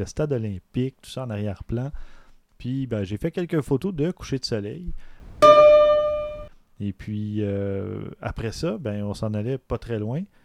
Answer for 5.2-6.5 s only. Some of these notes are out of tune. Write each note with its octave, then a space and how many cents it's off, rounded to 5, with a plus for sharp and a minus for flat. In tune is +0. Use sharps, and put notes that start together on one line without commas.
D5 +35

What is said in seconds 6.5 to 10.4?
Et puis euh, après ça, ben, on s'en allait pas très loin